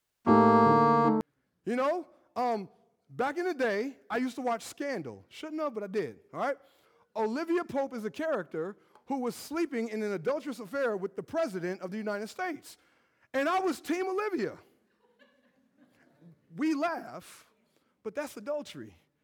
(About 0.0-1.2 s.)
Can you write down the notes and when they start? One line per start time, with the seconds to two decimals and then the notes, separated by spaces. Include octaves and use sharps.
0.26 A2 A3 A#3 D#4 G4
0.65 D3 A3 D#4
1.04 A3 D#4